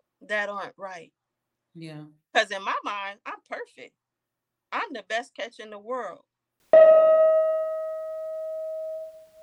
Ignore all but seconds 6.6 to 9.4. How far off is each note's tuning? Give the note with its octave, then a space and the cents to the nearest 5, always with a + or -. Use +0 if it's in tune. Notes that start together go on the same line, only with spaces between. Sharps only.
D#5 +35